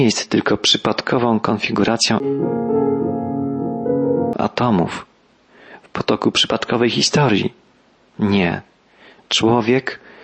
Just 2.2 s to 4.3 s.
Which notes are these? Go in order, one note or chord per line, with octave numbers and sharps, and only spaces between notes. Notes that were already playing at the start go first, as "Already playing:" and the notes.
Already playing: C#3 G#4
F3 A#3
C#3 A4
G#4
A4
F3 A#3
C#3
F3 A#3
C#3 B4
A#4
B4
F3 A#3